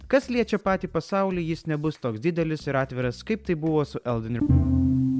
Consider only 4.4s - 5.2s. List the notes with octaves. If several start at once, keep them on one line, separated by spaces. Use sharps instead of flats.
D4
E2 C3 C4